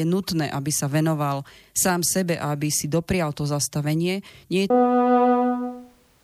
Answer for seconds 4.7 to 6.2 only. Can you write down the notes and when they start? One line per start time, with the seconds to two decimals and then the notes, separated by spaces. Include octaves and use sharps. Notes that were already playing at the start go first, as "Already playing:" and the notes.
Already playing: B3